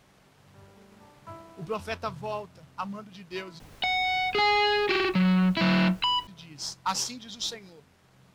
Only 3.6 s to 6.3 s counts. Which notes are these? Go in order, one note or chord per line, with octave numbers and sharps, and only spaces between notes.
F#5
G#4 G#5
F#4 G4
F#3
F#3 E4
B5